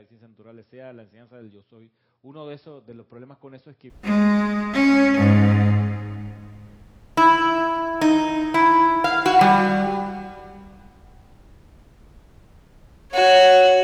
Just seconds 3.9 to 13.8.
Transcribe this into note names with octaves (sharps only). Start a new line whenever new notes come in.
G#3
C#4
G#2
E4
D#4
E4
F5
F#4
G3
F#4 C#5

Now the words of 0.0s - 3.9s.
y ciencias naturales, sea la enseñanza del yo soy. Uno de esos, de los problemas con eso es que